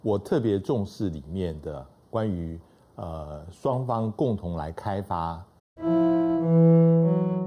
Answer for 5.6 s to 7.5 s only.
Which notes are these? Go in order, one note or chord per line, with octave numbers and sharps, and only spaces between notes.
F3 E4
E3
F#3